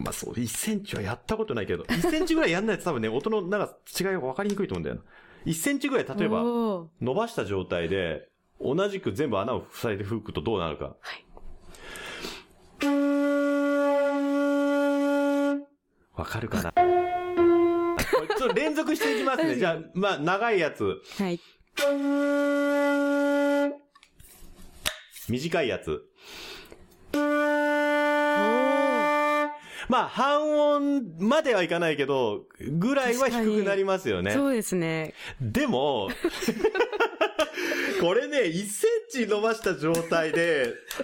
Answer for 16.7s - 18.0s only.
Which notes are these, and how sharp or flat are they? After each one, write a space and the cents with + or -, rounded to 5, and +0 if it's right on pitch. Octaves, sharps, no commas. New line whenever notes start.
F4 +40
F4 -35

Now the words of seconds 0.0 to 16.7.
まあそう、1センチはやったことないけど、 1センチぐらいやんないと多分ね、音のなんか違いが分かりにくいと思うんだよな。1センチぐらい例えば、伸ばした状態で、同じく全部穴を塞いで吹くとどうなるか。はい。わかるかな？